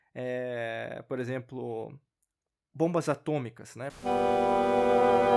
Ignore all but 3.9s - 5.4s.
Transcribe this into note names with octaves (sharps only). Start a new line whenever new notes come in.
A#2 G3 B3